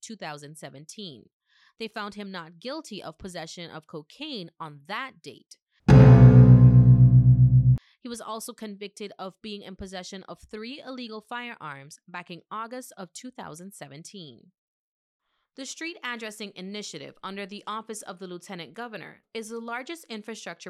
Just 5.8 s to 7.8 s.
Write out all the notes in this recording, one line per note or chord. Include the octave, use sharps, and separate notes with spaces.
B1 C3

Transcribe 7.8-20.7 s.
He was also convicted of being in possession of three illegal firearms back in August of 2017. The Street Addressing Initiative under the Office of the Lieutenant Governor is the largest infrastructure